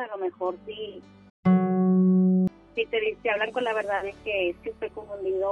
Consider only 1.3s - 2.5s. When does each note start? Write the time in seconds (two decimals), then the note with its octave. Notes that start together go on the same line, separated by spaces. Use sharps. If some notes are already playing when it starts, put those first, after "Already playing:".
1.45 F#3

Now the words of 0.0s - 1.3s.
a lo mejor si,